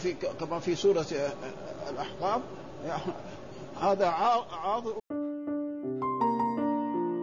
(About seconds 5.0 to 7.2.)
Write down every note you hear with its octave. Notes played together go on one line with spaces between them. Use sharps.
D4
D4
C3
C6
A#3 A#5
A#5
D4
F3